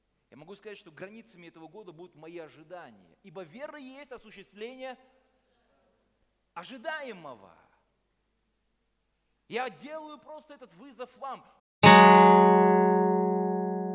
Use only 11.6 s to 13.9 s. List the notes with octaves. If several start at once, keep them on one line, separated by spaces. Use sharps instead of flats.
F#3 G#3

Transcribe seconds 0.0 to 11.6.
я могу сказать, что границами этого года будут мои ожидания. Ибо вера есть осуществление ожидаемого. Я делаю просто этот вызов вам.